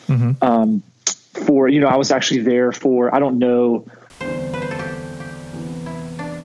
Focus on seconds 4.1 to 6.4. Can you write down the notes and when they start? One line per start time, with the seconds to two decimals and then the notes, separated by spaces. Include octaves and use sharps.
4.21 E2 D3 G3 C4 E4 C5
4.54 B4
4.62 C5
4.71 A4
4.79 G4
5.20 G4
5.53 E2 C3 E3 B3
5.86 E4
6.19 D4